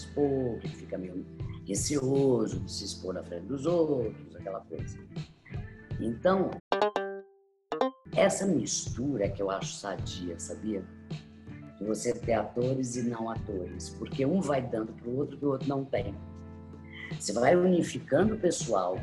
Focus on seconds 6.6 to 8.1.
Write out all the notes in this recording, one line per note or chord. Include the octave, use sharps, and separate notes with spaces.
G3
G#3
G3
D#3
C4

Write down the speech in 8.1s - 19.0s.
essa mistura que eu acho sadia, sabia? De você ter atores e não atores, porque um vai dando para o outro que o outro não tem. Você vai unificando o pessoal,